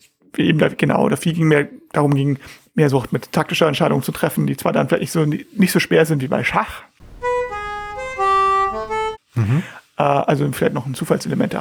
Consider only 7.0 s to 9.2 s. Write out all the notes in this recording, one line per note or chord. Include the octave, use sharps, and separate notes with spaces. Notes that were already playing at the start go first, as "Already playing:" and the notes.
B4
G#4
C5
G4
A3
A4